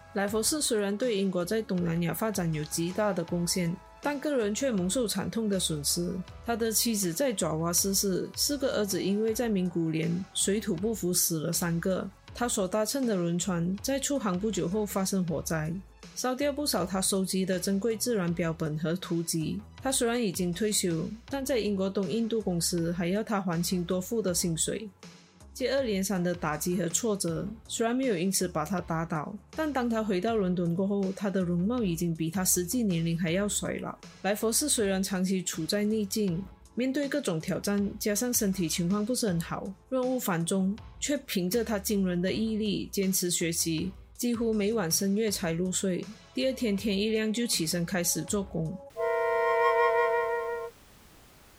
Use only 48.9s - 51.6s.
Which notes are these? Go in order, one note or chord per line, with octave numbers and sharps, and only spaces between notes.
A#4 B4 E5 C6